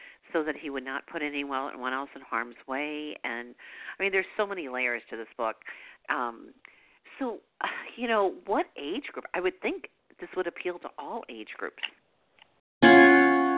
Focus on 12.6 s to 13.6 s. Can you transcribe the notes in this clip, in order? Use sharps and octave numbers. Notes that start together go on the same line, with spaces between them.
C#4 F4 C#5 F#5